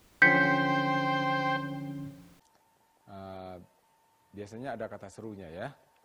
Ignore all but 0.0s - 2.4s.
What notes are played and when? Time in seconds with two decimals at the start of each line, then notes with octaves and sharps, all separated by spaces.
0.22 D3 F3 C#4 C5 G5 G6 B6 C#7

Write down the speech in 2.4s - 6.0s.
Uh, biasanya ada kata serunya ya.